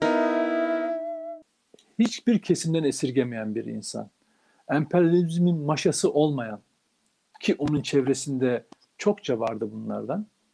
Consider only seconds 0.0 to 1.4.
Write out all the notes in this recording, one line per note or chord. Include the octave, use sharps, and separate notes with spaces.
B3 D#4 E4 A#4 E5